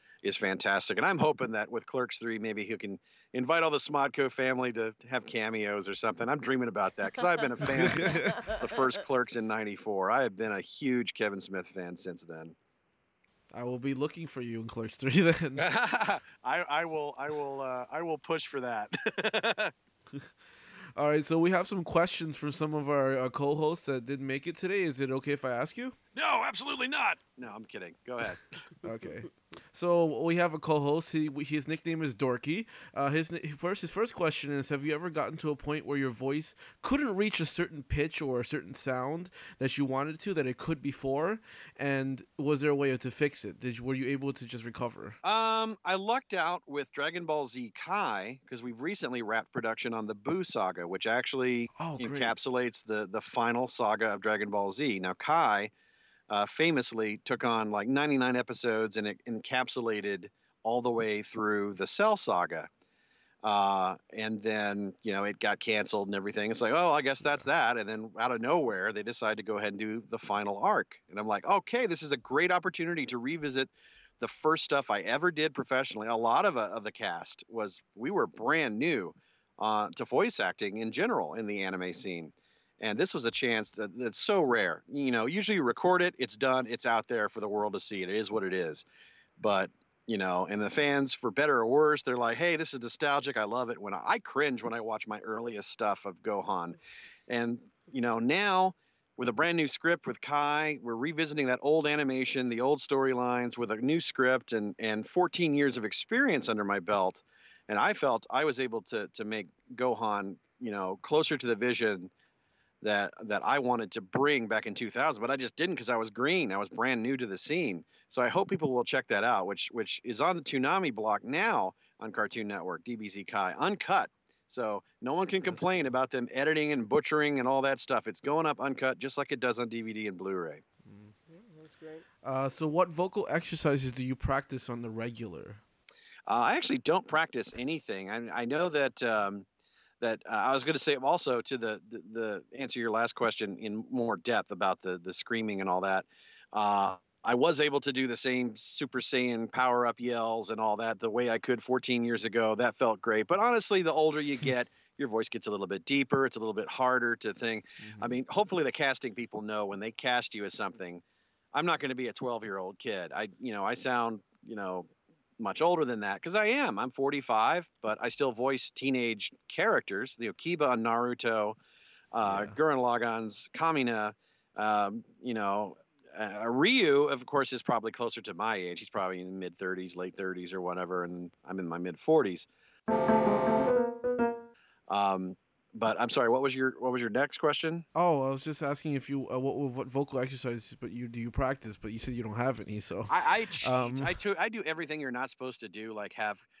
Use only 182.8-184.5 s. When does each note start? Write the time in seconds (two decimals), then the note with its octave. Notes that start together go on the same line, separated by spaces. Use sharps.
182.88 D2 C3 F3 A3
183.08 A3
183.26 G#3
183.47 A3
183.58 C4
183.67 B3
183.76 A#3
184.04 B3
184.19 A#3